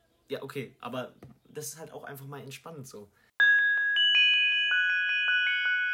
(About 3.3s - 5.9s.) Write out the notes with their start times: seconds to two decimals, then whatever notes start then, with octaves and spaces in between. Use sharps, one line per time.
3.40 G#6
3.59 G#6
3.78 G#6
3.96 F#7
4.15 D#7
4.34 D#7
4.52 F#7
4.71 F#6
4.90 D#7
5.09 D#7
5.28 F#6
5.47 C#7
5.65 F#6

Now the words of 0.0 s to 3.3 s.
Ja, okay, aber das ist halt auch einfach mal entspannt so.